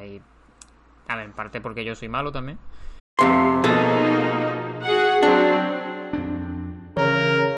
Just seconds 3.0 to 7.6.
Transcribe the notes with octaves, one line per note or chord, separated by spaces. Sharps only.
F2 C3 C6
B2 F3 A#3 D#4 G#4 A4
F#4 G#4 F#5
F#3 C4 D4
F2 C4 D4
C#3 E3 A#4 C#5